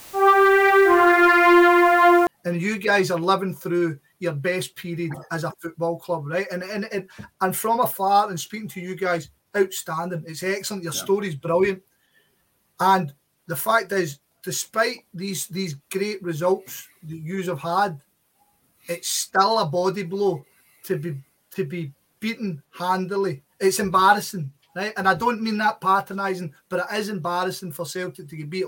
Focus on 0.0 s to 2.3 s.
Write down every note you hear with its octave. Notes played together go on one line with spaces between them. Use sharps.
G4
F4